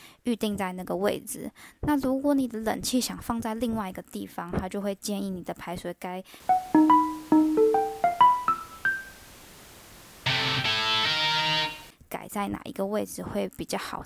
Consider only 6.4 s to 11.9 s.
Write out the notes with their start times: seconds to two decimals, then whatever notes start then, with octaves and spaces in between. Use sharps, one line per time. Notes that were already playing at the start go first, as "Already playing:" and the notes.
6.49 F#5
6.75 D#4
6.90 B5
7.32 D#4
7.57 A4
7.74 G5
8.04 F5
8.21 B5
8.48 E6
8.85 G6
10.27 C3 A3
10.66 E4 A4
11.05 D#4 A#4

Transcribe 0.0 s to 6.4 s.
预定在那个位置。那如果你的冷气想放在另外一个地方，他就会建议你的排水该